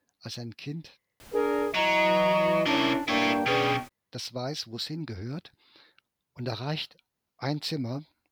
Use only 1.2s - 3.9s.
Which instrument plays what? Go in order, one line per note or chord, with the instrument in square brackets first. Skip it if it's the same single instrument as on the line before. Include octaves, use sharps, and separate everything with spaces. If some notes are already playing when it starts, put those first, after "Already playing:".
[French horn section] D4 A#4 [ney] G#4
[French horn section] E3 D#5 [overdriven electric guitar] F#3 [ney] A#5
[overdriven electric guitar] C3 A#4 [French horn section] C#4 E4 [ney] D4
[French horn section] G2 A#3 D4 [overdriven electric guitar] E4 C#5 [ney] G5
[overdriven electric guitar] B2 C#4 [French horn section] D4 G#4 B4